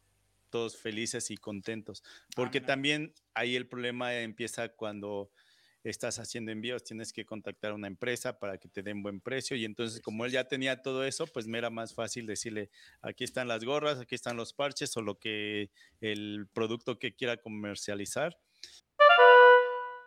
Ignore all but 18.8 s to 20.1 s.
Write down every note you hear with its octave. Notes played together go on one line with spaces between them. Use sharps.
D5
F5
B4